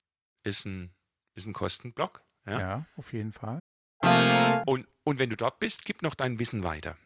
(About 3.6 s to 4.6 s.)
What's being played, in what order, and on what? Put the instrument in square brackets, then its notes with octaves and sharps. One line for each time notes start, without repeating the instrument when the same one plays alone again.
[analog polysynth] C3 A3 A#3 [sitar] F3 [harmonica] A4 F5 G#5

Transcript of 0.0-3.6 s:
ist ein, ist ein Kostenblock. Ja? ja, auf jeden Fall.